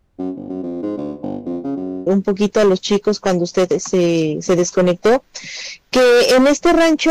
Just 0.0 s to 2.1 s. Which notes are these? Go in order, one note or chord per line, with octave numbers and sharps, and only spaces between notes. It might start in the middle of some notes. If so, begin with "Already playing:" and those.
F#2
G1
F#2
F2
G#2
D2
G1
F2
C#3
F#2